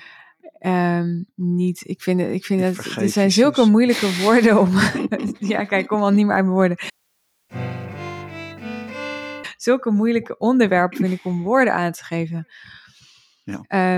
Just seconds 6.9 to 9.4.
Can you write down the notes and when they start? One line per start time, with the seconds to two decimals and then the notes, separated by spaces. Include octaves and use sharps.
7.52 G2 B2 F3
7.92 D3 F4
8.31 E4
8.59 A3 B3
8.92 D4 C5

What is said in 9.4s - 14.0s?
Zulke moeilijke onderwerpen vind ik om woorden aan te geven. Ja.